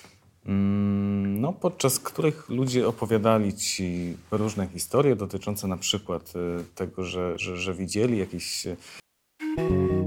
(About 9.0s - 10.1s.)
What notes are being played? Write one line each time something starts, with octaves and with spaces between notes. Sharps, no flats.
D#4
E3 F#4
F#2 C#3
F#2 D#3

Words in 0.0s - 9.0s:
no, podczas których ludzie opowiadali ci różne historie dotyczące na przykład y, tego, że, że, że widzieli jakieś, y,